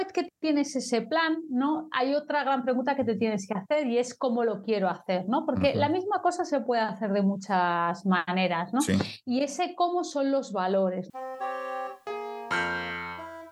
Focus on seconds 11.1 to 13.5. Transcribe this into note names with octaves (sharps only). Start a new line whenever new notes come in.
C4
C4 G4 C#5
A#3 G#4
F2 F6 G6
E4